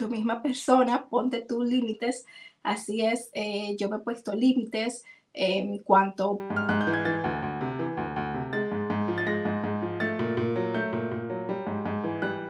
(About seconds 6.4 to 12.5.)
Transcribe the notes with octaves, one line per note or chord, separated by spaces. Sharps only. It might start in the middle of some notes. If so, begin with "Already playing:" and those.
Already playing: G3
G#2
F6
G#2 F#6
G6
E3
G#6
E3 A6
D2
D2
C3
E3
D2
D2
C3
G#3 A6
G#2
G#2
F3
A6
G#3 A#6
G#2
G#2
F3
A3 A6
A#2
A#2
F#3
A3 G6
A#2
A#2
F#3
G3
G#2
G#2
E3
G3 F#6